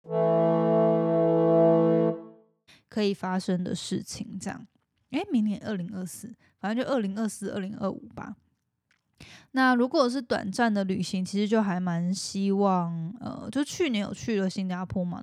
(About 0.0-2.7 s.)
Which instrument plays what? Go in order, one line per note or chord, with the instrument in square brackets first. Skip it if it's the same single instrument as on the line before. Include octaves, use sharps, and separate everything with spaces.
[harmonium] E3 A3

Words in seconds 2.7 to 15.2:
可以发生的事情这样。诶，明年二零二四，反正就二零二四、二零二五吧。那如果是短暂的旅行，其实就还蛮希望，呃，就去年有去了新加坡嘛。